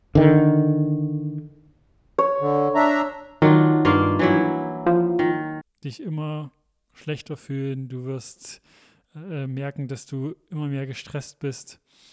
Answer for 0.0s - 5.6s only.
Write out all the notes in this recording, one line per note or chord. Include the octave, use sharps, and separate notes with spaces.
D3 D#3
C#5
D3
D4 E5 A#5
D#3 F#3 D4 F4
G2 A#3 F4
E3 F#3 E4
F3
D#3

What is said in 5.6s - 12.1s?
dich immer schlechter fühlen, du wirst äh, merken, dass du immer mehr gestresst bist.